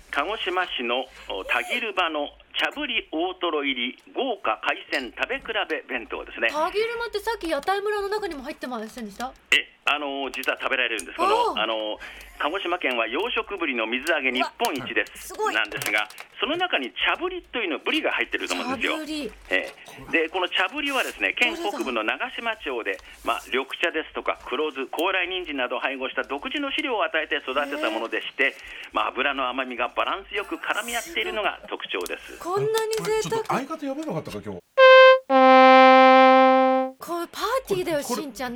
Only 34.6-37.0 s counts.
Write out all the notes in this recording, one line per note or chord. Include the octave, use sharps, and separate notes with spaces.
C5
C4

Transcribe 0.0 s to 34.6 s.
鹿児島市のお田切場の茶ぶり大トロ入り豪華海鮮食べ比べ弁当ですね。タギルマってさっき屋台村の中にも入ってませんでした？え、あの実は食べられるんです。こおうのあの鹿児島県は養殖ブリの水揚げ日本一です。すごいなんですが、その中に茶ぶりというのブリが入ってると思うんですよ。茶ぶりええ、でこの茶ぶりはですね県北部の長島町で、まあ、緑茶ですとか黒酢高麗人参などを配合した独自の飼料を与えて育てたものでして、まあ、油の甘みがバランスよく絡み合っているのが特徴です。こんなに贅っと相沢方呼べばよかったか今日。